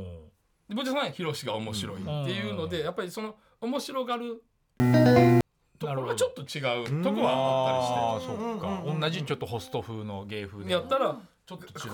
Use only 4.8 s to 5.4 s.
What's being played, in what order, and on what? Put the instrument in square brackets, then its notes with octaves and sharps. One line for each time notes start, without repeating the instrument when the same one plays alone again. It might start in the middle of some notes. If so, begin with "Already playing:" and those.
Already playing: [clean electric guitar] B2
D#4
B3
B2 F4